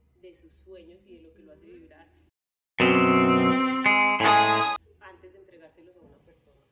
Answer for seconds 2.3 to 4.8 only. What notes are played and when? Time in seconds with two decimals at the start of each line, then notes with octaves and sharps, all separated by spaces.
2.80 F#2 B2 C4
3.86 G#3
4.20 A2 G#3 G#5 D#6